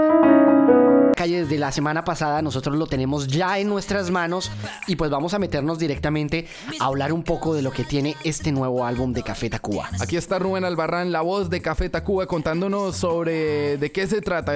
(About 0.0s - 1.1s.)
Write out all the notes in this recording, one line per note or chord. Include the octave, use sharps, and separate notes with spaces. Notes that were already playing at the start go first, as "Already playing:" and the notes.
Already playing: D#4
E4
C#4
D#4
C#4
B3
C#4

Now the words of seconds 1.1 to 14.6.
calle desde la semana pasada, nosotros lo tenemos ya en nuestras manos y pues vamos a meternos directamente a hablar un poco de lo que tiene este nuevo álbum de Café Tacuba. Aquí está Rubén Albarrán, la voz de Café Tacuba, contándonos sobre de qué se trata